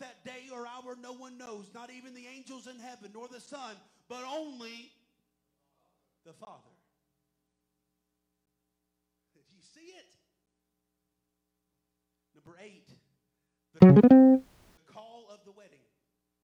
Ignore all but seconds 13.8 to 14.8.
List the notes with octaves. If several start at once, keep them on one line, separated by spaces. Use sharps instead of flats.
F#3
C#3
G#3
B3
C4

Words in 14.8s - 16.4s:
call of the wedding.